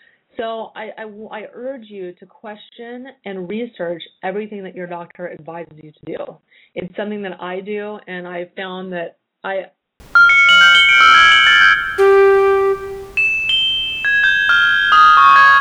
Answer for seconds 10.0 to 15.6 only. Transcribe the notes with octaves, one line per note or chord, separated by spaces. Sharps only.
F6
C#7
F#7
G6
G7
D7
E6
G#6
F#7
A6
G6
G4
E7
G7
G#6
G6
F6
D#6
C#6
G#6